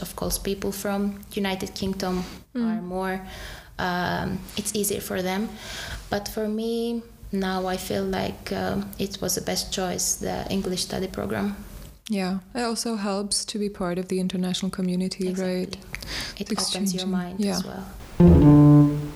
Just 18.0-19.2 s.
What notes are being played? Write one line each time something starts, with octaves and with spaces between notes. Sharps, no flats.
F3
E2
C#3
D3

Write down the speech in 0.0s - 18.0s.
Of course, people from United Kingdom mm. are more. Um, it's easier for them, but for me now I feel like um, it was the best choice, the English study program. Yeah, it also helps to be part of the international community, exactly. right? It opens your mind yeah. as well.